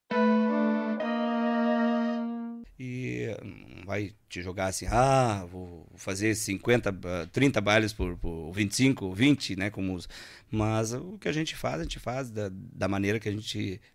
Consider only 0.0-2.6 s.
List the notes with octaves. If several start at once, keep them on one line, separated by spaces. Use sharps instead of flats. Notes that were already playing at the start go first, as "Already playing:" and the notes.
A3 B4
D4
A#3 D#5